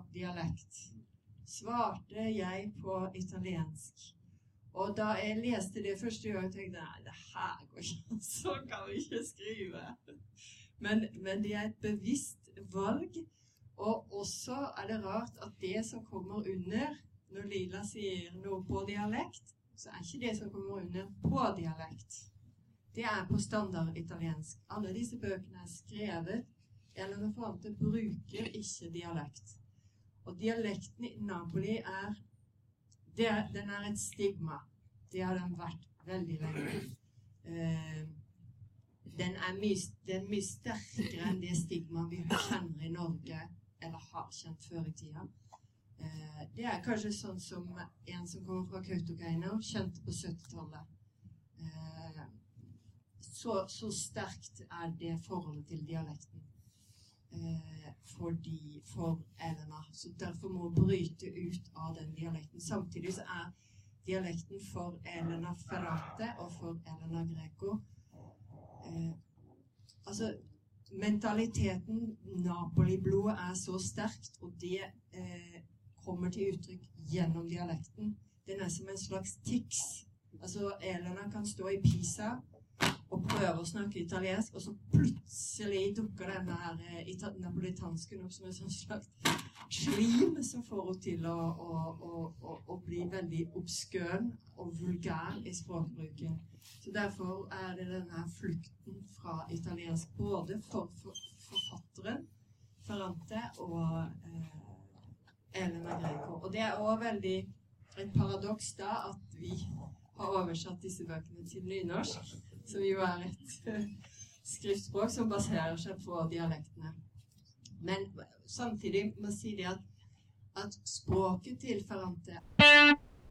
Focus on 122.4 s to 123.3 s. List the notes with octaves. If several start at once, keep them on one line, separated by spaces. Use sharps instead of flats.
D4